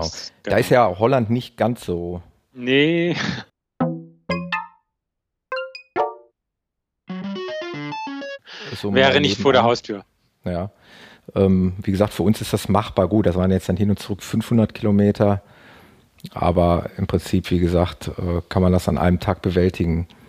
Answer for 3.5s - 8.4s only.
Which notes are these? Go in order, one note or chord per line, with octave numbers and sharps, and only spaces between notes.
E3 B3 C4
F2 C#5 C6 D#7
A5 A#5 C6 D#6 E6 A6
C5 F6
D#7
F4 F#4 A4 A#4 D5
F#3
G3
F#4
D#5
F4
D3
A5
C#4
C#5